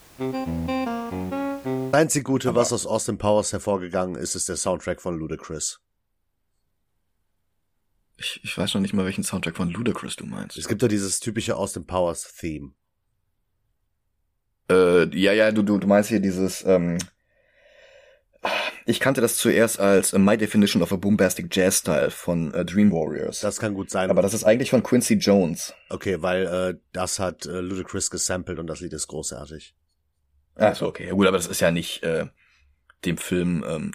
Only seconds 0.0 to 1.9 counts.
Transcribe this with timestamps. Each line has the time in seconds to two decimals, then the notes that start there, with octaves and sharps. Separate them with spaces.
0.20 C3
0.33 C4
0.46 E2
0.68 C4
0.86 A#3
1.11 F#2
1.31 C#4
1.65 C3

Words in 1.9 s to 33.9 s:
einzige Gute, Aber- was aus Austin Powers hervorgegangen ist, ist der Soundtrack von Ludacris. Ich, ich weiß noch nicht mal, welchen Soundtrack von Ludacris du meinst. Es gibt ja dieses typische Austin Powers Theme. Äh, ja, ja, du, du, du meinst hier dieses, ähm, ich kannte das zuerst als äh, My Definition of a Boombastic Jazz Style von äh, Dream Warriors. Das kann gut sein. Aber das ist eigentlich von Quincy Jones. okay, weil äh, das hat äh, Ludacris gesampelt und das Lied ist großartig. Ach so, okay. Ja gut, aber das ist ja nicht äh, dem Film ähm,